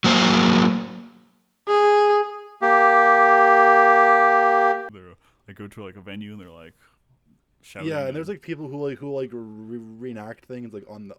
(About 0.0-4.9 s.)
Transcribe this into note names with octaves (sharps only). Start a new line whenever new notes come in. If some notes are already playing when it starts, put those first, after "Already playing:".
F#3 A#3 C5
G#4
A#3 G4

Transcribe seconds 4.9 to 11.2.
They're like go to like a venue and they're like shouting. yeah, and there's like people who like who like re- reenact things like on the